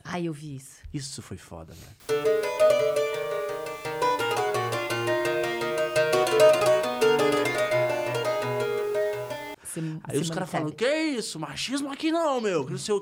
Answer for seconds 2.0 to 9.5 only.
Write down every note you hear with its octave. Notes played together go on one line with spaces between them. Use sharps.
D3
G#3
D4 B4
B3 D#5
D5
D3
D4 D5
D#3
G#3
D#3
D4
D#3
D4 B4
A#2 A#4
G#4
G#3 F#4
A#2 F#4
D4 F4
A#2 F4
D#4
D#3
A#3
D#3
D#4
D#3
B3 F#4
F4
D3
D#4
F#3 F4
G#4
D#4 F#4
B3
D3 A#4
D4 G#4
G#4
B2
F4
G#3 D#4
B2 F4
D4
B2
A#4
D#4 G#4
B2
A#3
B2
D#4
B2
D4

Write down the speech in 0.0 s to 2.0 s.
Ai, eu vi isso. Isso foi foda, velho.